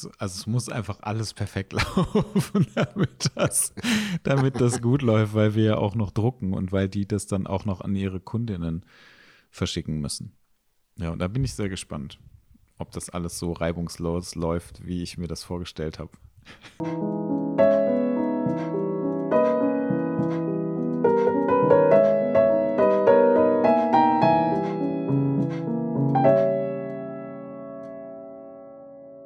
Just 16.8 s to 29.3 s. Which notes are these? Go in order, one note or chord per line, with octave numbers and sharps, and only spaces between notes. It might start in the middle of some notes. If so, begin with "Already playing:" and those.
Already playing: E3 D#4
G#3
C#4
G#3 C#5 E5
B3
D#4
E3
G3
C#4
A#3 B4 D#5
C#4
E3
E3
G3
B3
G3 A#4
A#4
C#4
B4
D#3
A#4 C#5
G#3 C#5 E5
B3
C#5 E5
D#4
G3 B4 D#5
B3 A#4 C#5
D#4 B4 D#5
A#3 E5 G#5
D#4 G5 A#5
E3 E5 G#5
G3
C#4
C#3
E3
A#3
C#3
G5
G3 C#5 E5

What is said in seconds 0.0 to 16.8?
Also es muss einfach alles perfekt laufen, damit das, damit das gut läuft, weil wir ja auch noch drucken und weil die das dann auch noch an ihre Kundinnen verschicken müssen. Ja, und da bin ich sehr gespannt, ob das alles so reibungslos läuft, wie ich mir das vorgestellt habe